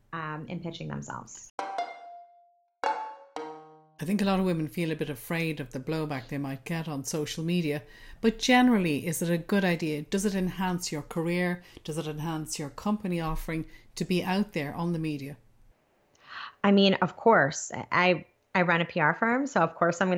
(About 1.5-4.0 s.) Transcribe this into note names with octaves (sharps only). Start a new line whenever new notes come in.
G3
F5
C#5 A5
D#3